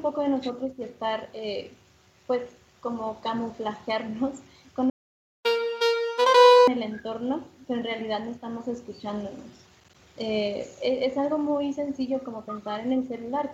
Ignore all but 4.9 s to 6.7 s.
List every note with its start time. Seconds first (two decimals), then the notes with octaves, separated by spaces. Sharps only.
5.45 A#4
5.81 A#4
6.19 B4
6.27 C5
6.34 B4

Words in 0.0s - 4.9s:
poco de nosotros y estar, eh, pues, como camuflajearnos con